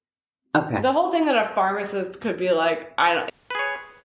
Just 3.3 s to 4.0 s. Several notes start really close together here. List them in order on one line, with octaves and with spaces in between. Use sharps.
B4 G#4 C#5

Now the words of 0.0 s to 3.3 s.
okay. the whole thing that a pharmacist could be like, I don't.